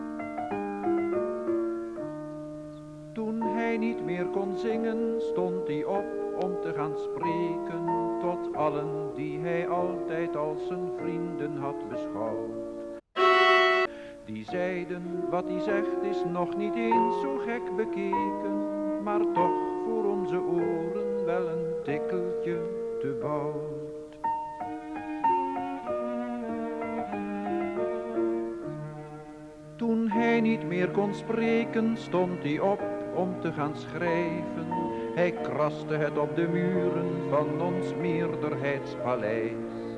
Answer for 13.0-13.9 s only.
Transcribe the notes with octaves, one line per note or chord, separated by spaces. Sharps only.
F#4 E5